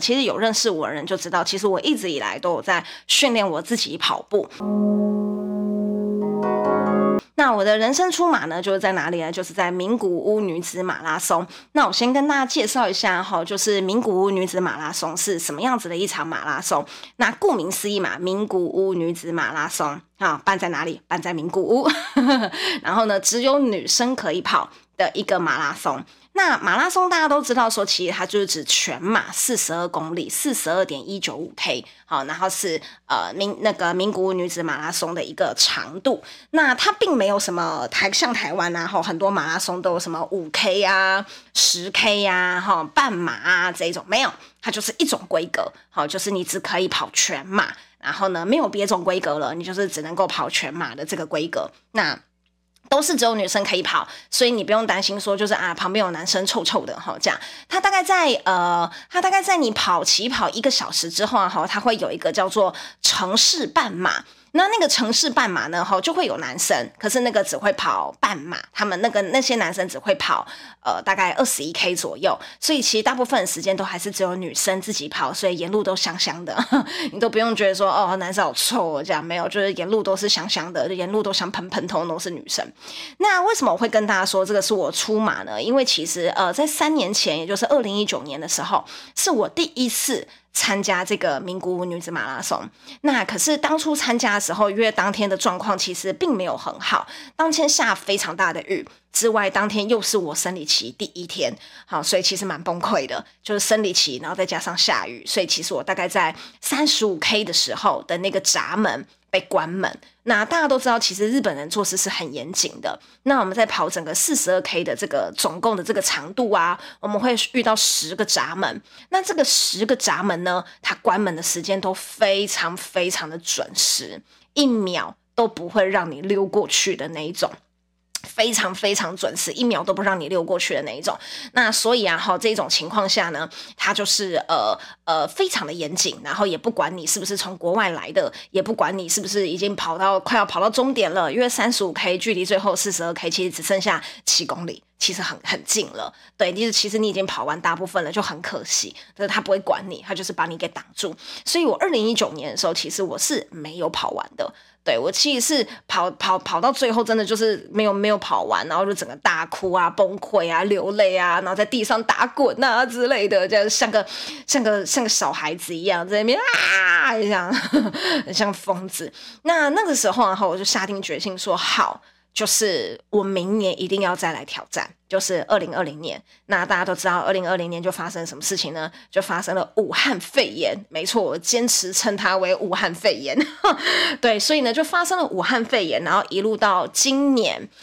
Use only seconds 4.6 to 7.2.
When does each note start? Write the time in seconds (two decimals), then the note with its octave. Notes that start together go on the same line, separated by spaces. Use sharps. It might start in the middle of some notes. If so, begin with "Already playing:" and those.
Already playing: B2 G#3 C#5
4.91 B2
5.34 G#3
5.78 G#2
6.21 D#3
6.43 F#4 B4
6.64 G#2 C#4 F#4
6.86 G#4 C#5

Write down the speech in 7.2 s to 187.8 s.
那我的人生出马呢，就是在哪里呢？就是在名古屋女子马拉松。那我先跟大家介绍一下哈。就是名古屋女子马拉松是什么样子的一场马拉松？那顾名思义嘛，名古屋女子马拉松啊，办在哪里？办在名古屋。然后呢，只有女生可以跑的一个马拉松。那马拉松大家都知道，说其实它就是指全马四十二公里，四十二点一九五 K，好，然后是呃民那个名古女子马拉松的一个长度。那它并没有什么台像台湾啊，哈，很多马拉松都有什么五 K 啊、十 K 呀、啊、哈半马啊这一种，没有，它就是一种规格，好，就是你只可以跑全马，然后呢没有别种规格了，你就是只能够跑全马的这个规格。那都是只有女生可以跑，所以你不用担心说就是啊旁边有男生臭臭的哈这样。他大概在呃，他大概在你跑起跑一个小时之后啊哈，他会有一个叫做城市半马。那那个城市半马呢，哈，就会有男生，可是那个只会跑半马，他们那个那些男生只会跑 呃大概二十一 K 左右，所以其实大部分的时间都还是只有女生自己跑，所以沿路都香香的，你都不用觉得说哦男生好臭这样没有，就是沿路都是香香的，沿路都香喷喷，通通都是女生。那为什么我会跟大家说这个是我出马呢？因为其实呃在三年前，也就是二零一九年的时候，是我第一次。参加这个名古屋女子马拉松，那可是当初参加的时候，因为当天的状况其实并没有很好，当天下非常大的雨，之外当天又是我生理期第一天，好，所以其实蛮崩溃的，就是生理期，然后再加上下雨，所以其实我大概在三十五 K 的时候的那个闸门。被关门，那大家都知道，其实日本人做事是很严谨的。那我们在跑整个四十二 K 的这个总共的这个长度啊，我们会遇到十个闸门。那这个十个闸门呢，它关门的时间都非常非常的准时，一秒都不会让你溜过去的那一种。非常非常准时，一秒都不让你溜过去的那一种。那所以啊，哈，这种情况下呢，它就是呃呃非常的严谨，然后也不管你是不是从国外来的，也不管你是不是已经跑到快要跑到终点了，因为三十五 K 距离最后四十二 K 其实只剩下七公里，其实很很近了。对，就是其实你已经跑完大部分了，就很可惜。但是他不会管你，他就是把你给挡住。所以我二零一九年的时候，其实我是没有跑完的。对，我其实是跑跑跑到最后，真的就是没有没有跑完，然后就整个大哭啊、崩溃啊、流泪啊，然后在地上打滚啊之类的，这样像个像个像个小孩子一样在那边啊，这样像疯子。那那个时候，然后我就下定决心说好。就是我明年一定要再来挑战，就是二零二零年。那大家都知道，二零二零年就发生什么事情呢？就发生了武汉肺炎。没错，我坚持称它为武汉肺炎。对，所以呢，就发生了武汉肺炎，然后一路到今年